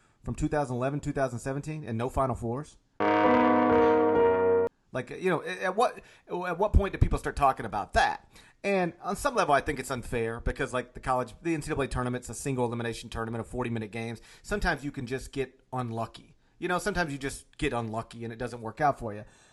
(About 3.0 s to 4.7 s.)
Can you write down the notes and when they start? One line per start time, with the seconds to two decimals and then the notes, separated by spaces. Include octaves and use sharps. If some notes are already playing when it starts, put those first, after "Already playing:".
Already playing: G#2 A#4
3.24 B3 B4
3.69 A#4
4.14 F#2 A#4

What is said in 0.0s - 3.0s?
from 2011, 2017, and no Final Fours?